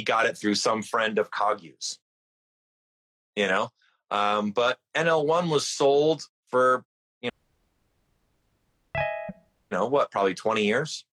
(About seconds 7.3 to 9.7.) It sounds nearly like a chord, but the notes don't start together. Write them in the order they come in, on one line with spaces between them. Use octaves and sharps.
E5 G#5 D#5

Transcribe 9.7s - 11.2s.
know, what, probably 20 years?